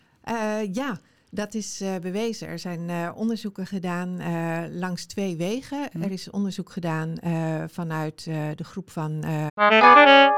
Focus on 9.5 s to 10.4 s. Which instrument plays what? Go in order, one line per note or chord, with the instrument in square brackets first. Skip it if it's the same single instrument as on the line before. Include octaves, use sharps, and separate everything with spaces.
[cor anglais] G#3
A3
[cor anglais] B3 [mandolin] G#4 D5 G#5
[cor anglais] D4
C#4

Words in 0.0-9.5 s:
Uh, ja. Dat is uh, bewezen. Er zijn uh, onderzoeken gedaan uh, langs twee wegen. Hm. Er is onderzoek gedaan vanuit de groep van